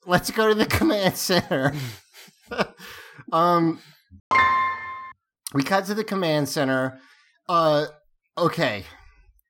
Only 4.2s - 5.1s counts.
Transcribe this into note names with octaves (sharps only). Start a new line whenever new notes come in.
C6 A6 C7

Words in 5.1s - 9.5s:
we cut to the command center. Uh, okay.